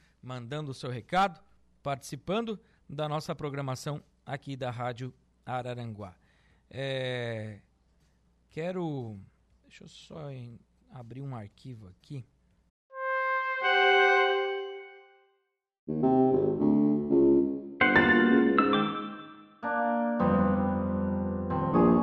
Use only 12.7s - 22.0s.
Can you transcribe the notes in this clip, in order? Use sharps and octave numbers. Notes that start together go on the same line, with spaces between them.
C5
G4 F#5
D#2
C3
G#1
D2
C#2
G1 C5 F#5
A#3 F4 F#4 A6
C#2
G#2 E6
D#3 G5 D6
A#3 D4
G1 F2 G3 B3 C4
D#1 C4
A#1 G2 G#4 C#6 D#6